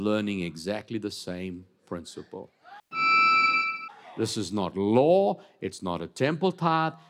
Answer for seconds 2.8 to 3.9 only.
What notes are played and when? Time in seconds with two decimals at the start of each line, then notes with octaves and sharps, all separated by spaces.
2.95 E6 D7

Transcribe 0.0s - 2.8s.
learning exactly the same principle.